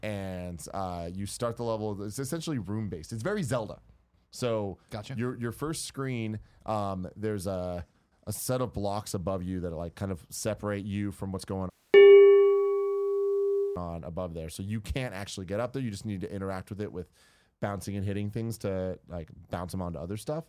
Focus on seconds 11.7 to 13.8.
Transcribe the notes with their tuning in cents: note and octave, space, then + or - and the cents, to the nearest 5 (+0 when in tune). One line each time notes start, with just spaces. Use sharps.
G4 +30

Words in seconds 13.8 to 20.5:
on above there. So you can't actually get up there. You just need to interact with it with bouncing and hitting things to like bounce them onto other stuff.